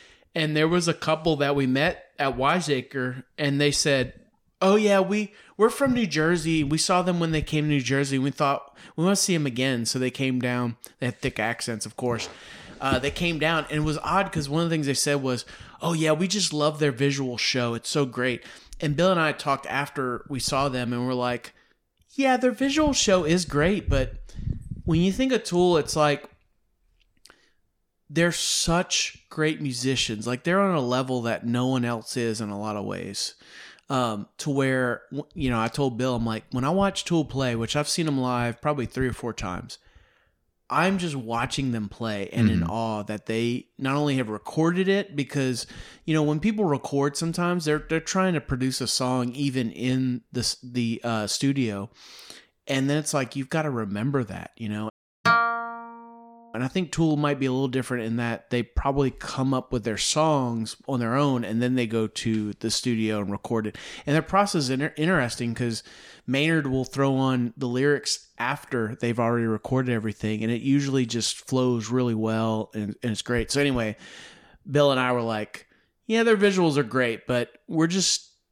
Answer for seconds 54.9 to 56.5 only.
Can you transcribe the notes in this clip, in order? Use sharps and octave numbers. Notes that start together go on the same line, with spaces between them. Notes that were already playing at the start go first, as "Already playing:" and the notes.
A#3